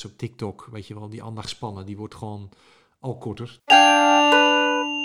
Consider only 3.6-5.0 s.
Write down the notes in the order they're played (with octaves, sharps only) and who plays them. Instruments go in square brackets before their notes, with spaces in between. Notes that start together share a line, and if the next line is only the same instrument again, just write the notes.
[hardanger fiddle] D4 [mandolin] F5 G5 G#5 [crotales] F7
[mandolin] B4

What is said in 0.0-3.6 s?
ze op TikTok, weet je wel, die aandachtspannen, die wordt gewoon al korter.